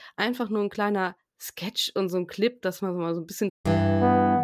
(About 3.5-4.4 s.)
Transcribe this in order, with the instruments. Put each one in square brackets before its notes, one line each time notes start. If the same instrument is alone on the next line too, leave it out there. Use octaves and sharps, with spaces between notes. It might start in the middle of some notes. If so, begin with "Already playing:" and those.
[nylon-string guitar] G2 E3
[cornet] B3